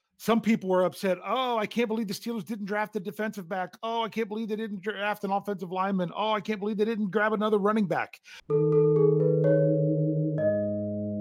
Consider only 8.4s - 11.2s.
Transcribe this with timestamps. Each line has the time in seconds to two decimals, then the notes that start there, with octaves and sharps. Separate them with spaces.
8.50 D#3 A4
8.72 A4
8.96 G#4
9.20 B4
9.44 C#5
10.37 G#2 D#5